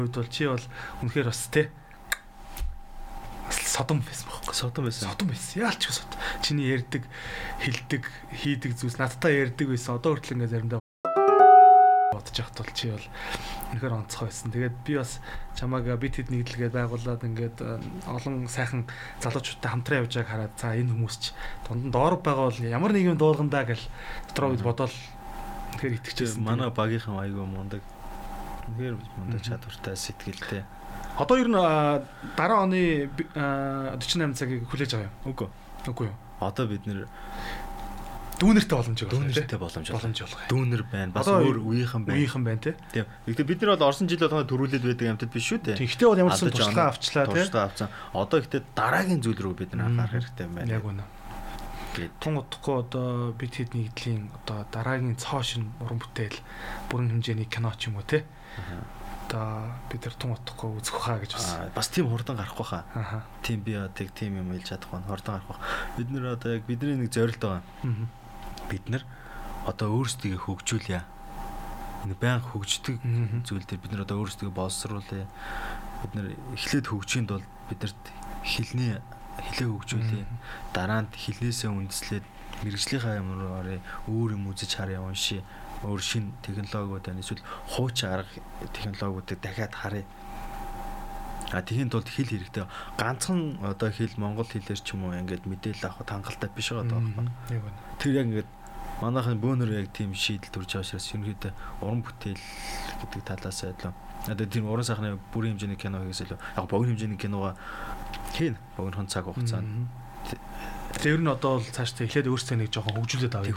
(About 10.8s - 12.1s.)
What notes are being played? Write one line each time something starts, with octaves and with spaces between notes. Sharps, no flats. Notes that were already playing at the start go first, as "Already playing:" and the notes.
E5
G4
G#4
F#5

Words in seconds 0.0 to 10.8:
хувьд бол чи бол үнэхээр бас те содом байсан байхгүй содом байсан. Содом байсан. Яалч сод? Чиний ярддаг хилдэг хийдэг зүйлс надтай ярддаг байсан. Одоо хүртэл ингээ заримдаа